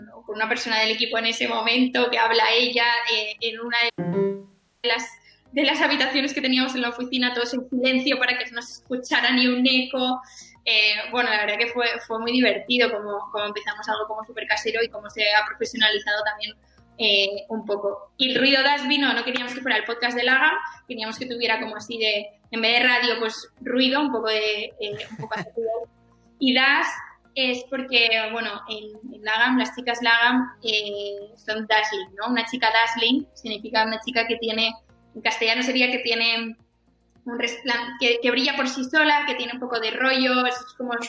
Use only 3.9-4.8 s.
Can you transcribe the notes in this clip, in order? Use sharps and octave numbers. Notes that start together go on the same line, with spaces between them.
F3
G3